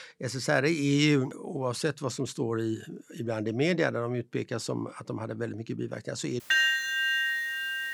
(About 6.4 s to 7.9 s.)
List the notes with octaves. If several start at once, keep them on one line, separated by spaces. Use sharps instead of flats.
G6 A#6 F7